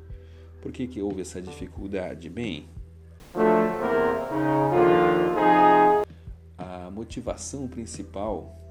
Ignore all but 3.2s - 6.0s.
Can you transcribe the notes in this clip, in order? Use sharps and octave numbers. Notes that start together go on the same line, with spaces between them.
D3 F3 F#3 A3
E2 C3 A#3 E4 A#4 C5
C#3 D#4
D#2 D3 F3 F4
C3 F3 D#4 G#4